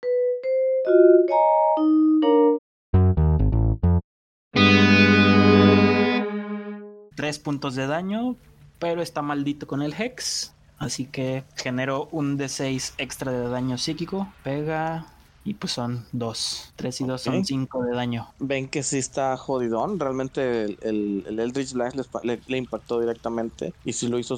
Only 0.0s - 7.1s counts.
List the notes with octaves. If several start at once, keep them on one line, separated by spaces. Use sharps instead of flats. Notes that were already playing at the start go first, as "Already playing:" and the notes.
B4
C5
F4 F#4 D#5
C#5 D#5 G#5 A#5
D#4
D4 A#4 C#5 F5 A#5
F#2
D#2
G#1
A1
F2
G2 G#3 B3